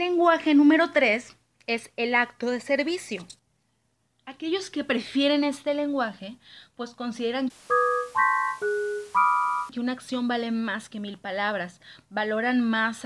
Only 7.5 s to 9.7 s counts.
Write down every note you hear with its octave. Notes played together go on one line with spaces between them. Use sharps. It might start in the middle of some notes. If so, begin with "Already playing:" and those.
B4 D6 D#6 G#6
A5 C6 C#6 G6 A#6 B6
G#4 F#6
B5 D6 D#6 F6 D7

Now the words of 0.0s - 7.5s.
lenguaje número tres es el acto de servicio. Aquellos que prefieren este lenguaje, pues consideran